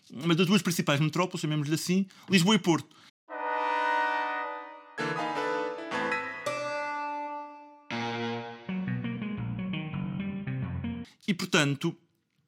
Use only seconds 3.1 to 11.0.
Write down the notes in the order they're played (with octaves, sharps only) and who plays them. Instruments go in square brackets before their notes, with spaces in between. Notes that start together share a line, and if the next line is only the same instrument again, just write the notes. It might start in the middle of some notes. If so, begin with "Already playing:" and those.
[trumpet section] D4 D#4 B4 D#5 F#5 A#5
[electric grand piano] D3 E3 A#3 A4 G#6
D#4 F5 G#5 B5 D#6
D4 A4 B4
E4
E2 A2 C4 B4 A5 G#6
E6 G#6 A#6 B6 D#7
[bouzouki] D4
[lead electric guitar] A#2
[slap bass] F#3
B2
A#3
G#3
A#1
F#3
D#3
F#1
G3
C3
F2
A#3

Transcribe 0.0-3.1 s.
mas das duas principais metrópoles, chamemos-lhe assim, Lisboa e Porto.